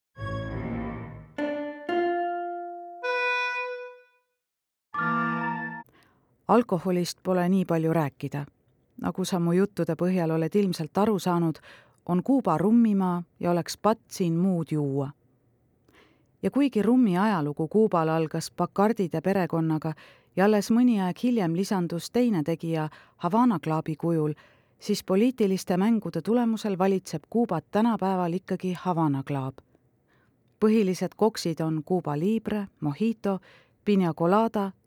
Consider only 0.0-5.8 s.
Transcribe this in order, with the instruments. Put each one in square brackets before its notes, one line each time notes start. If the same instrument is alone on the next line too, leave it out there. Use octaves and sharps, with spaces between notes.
[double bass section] A1 [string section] C#5 G#6
[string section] A#1 D#2
[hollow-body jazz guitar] D4
F4
[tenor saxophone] B4
[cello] E3 A#3 [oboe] A5 [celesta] D6 F6
[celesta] A#5